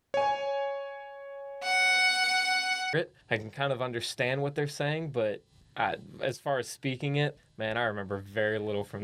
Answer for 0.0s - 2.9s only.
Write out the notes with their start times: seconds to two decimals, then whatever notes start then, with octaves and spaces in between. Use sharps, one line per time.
0.14 C#5 G#5
1.63 F#5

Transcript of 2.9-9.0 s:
it, I can kind of understand what they're saying. But I, as far as speaking it, man, I remember very little from